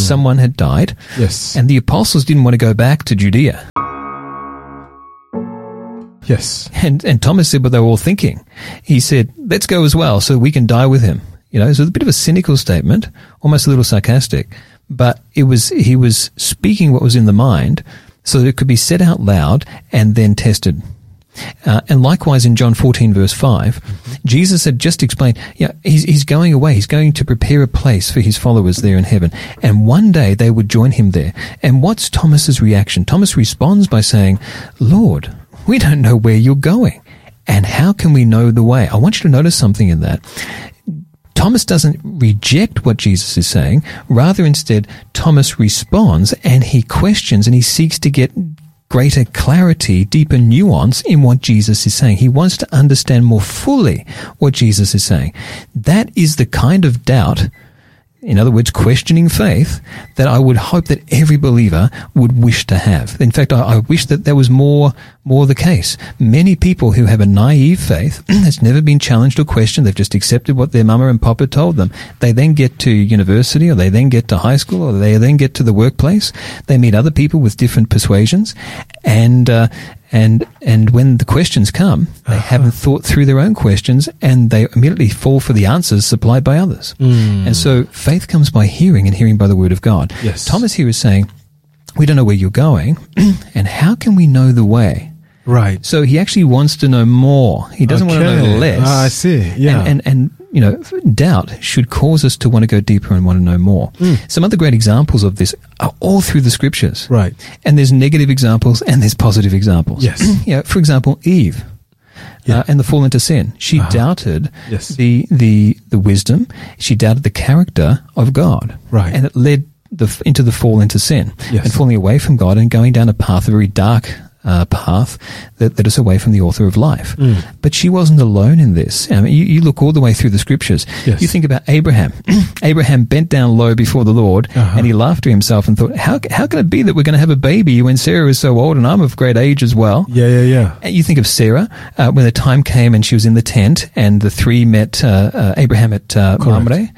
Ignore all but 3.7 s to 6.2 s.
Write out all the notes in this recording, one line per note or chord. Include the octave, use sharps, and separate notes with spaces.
C#2 C#6 D#6
A#2 F#3 A4